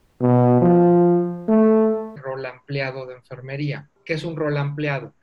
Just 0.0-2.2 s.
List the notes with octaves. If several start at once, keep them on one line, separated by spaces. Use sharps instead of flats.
B2
F3
A3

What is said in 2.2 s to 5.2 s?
rol ampliado de enfermería. ¿Qué es un rol ampliado?